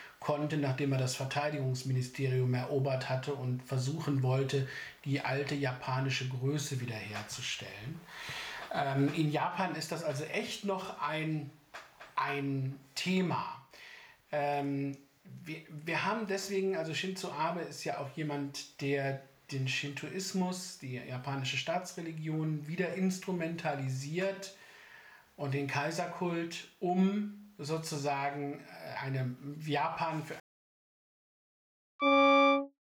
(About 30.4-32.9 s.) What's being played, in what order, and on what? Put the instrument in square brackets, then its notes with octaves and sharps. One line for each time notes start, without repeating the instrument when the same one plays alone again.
[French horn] C#4 [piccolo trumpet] D6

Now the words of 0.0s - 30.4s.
konnte, nachdem er das Verteidigungsministerium erobert hatte und versuchen wollte, die alte japanische Größe wiederherzustellen. Ähm, in Japan ist das also echt noch ein, ein Thema. Ähm, wir, wir haben deswegen, also Shinzo Abe ist ja auch jemand, der den Shintoismus, die japanische Staatsreligion, wieder instrumentalisiert und den Kaiserkult, um sozusagen äh, eine Japan